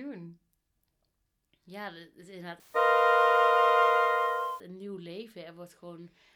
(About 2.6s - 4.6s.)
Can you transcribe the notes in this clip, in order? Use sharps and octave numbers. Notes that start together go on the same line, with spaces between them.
A#4 B4 D#5 F5 C6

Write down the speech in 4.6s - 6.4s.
een nieuw leven. Er wordt gewoon...